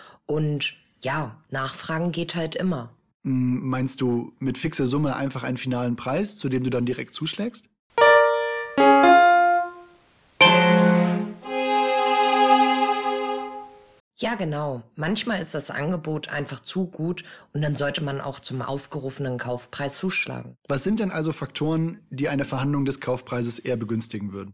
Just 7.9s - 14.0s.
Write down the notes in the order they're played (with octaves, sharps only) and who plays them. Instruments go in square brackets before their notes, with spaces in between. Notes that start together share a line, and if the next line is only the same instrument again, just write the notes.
[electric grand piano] A#4 D5
C#4 G#4
F4
[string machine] F3 G#3 [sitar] F#3 C5 [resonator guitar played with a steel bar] A5 [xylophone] D7 G7
[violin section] C4 G#4